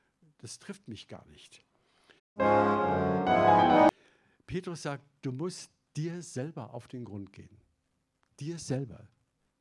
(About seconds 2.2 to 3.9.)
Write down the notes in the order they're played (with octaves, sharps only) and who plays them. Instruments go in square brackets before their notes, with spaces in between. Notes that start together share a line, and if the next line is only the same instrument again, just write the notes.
[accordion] G#2 F3 G#3 C#4 [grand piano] C5
[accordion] F#2 D3 F#3
[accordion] G#2 F3 G#3 B3 E4 [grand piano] F#5
[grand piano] G#5
G5
[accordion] A2 E3 G3 B3 D#4 [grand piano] F#5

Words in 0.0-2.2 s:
das trifft mich gar nicht.